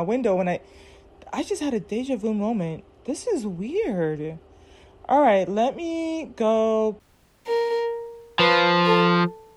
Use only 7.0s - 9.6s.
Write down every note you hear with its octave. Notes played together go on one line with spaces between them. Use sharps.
A#4
F3 B4
A4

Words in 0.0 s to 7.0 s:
window, and I, I just had a deja vu moment. This is weird. All right, let me go